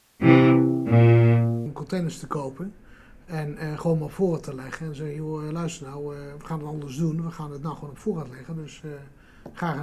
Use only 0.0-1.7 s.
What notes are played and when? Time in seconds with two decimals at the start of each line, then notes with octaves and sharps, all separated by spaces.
0.23 C3 E3
0.87 A#2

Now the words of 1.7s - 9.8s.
om containers te kopen. En eh, gewoon maar op voorraad te leggen. En zeggen, joh, eh, luister nou, we gaan het anders doen. We gaan het nou gewoon op voorraad leggen. Dus eh ga